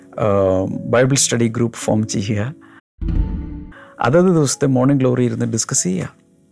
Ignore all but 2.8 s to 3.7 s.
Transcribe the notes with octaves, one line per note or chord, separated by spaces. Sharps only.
E4
B3
D4